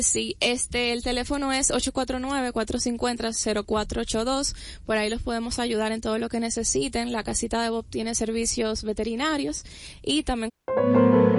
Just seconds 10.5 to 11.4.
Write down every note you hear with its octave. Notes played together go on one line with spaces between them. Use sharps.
C5
A2 F#3 B3 B4 C#5
A#4 C5
A4 B4